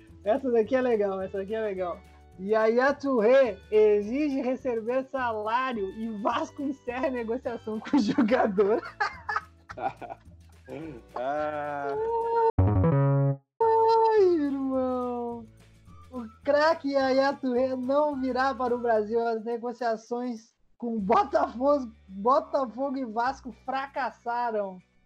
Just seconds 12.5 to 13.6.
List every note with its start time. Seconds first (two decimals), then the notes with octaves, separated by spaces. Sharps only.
12.58 F#2
12.67 G#2
12.75 F#2
12.84 E3
12.92 C#3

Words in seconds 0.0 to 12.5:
Essa daqui é legal, essa daqui é legal. Yaya Touré exige receber salário e Vasco encerra a negociação com o jogador. Ah,